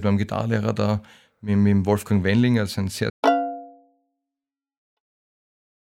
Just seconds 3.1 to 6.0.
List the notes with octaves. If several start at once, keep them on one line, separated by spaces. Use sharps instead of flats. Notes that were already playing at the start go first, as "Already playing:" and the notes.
C#4 B4 F5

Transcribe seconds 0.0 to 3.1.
meinem Gitarrenlehrer da, mit, mit Wolfgang Wendling, also ein sehr,